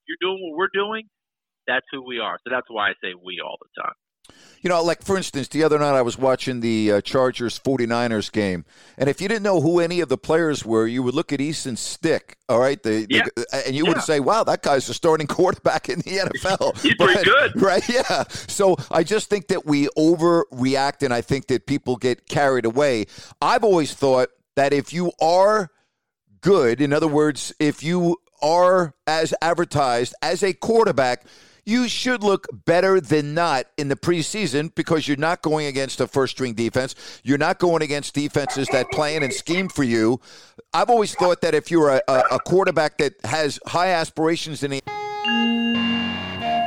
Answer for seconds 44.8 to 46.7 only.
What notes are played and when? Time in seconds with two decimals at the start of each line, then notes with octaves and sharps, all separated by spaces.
44.88 G#4
45.25 A#3 G#6 F7
45.75 F#2 C5
46.41 A#3 D#4 F5